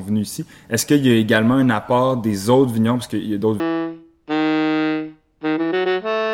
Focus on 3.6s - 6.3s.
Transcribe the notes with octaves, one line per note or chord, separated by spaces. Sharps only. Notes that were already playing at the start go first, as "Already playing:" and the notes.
Already playing: E3
D#3
D#3
E3
F#3
F#3
A3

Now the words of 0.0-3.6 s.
venus ici. Est-ce qu'il y a également un apport des autres vignerons, parce qu'il y a d'autres